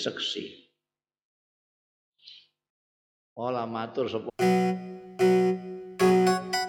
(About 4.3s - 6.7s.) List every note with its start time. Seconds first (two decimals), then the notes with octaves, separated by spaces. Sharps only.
4.39 B2 F#3 B3
5.19 B2 F#3 B3
6.00 B2 F#3 B3 G#4 C#5
6.27 C#5 F#5
6.53 F#5 B5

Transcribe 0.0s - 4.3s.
seksi. Wala matur sapa